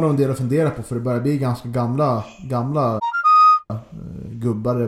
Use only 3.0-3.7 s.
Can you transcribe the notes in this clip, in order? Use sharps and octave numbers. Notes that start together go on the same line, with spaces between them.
A#5
F6
D#6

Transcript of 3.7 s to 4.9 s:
eh, gubbar. Det